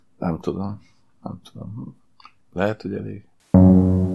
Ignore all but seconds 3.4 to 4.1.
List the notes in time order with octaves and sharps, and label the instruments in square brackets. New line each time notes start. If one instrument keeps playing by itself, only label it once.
[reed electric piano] F#2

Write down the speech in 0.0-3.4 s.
Nem tudom. Nem tudom. Lehet, hogy elég.